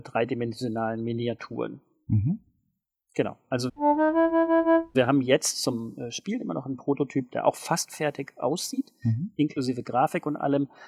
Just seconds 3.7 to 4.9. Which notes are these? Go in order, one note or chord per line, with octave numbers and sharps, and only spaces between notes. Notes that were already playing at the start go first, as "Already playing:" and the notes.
D4
D#4
E4
E4
E4
E4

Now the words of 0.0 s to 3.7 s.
dreidimensionalen Miniaturen. Mhm. Genau. Also